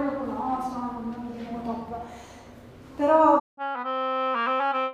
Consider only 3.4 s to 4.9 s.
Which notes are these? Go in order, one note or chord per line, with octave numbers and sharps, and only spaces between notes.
C#4
B3
C4
A#3
C4
C#4
C4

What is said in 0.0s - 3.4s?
lo conoscono, non mi dico troppo. Però